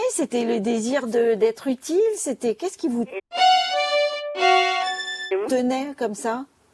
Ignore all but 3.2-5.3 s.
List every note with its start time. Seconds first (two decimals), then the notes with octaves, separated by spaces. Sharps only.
3.34 F5 F#5
3.74 D5
4.37 F#4 F5
4.82 A6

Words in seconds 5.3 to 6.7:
tenait comme ça?